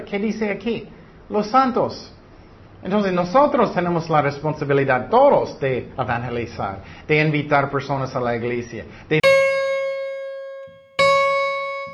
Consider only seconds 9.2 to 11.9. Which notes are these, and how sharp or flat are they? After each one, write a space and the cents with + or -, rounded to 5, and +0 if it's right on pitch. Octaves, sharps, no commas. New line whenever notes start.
C#5 -35
C#5 -5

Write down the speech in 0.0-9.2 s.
¿Qué dice aquí? Los santos. Entonces nosotros tenemos la responsabilidad todos de evangelizar, de invitar personas a la iglesia, de